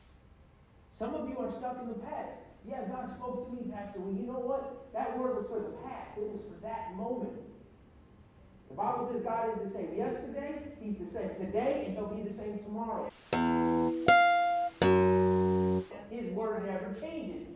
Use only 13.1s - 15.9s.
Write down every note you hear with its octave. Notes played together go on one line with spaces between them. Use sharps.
E2
F5
F#2